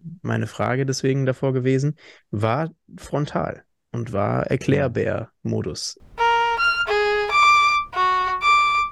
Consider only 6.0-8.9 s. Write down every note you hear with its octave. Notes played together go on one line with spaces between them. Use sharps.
A#4
F6
G#4
D6
F#4
D6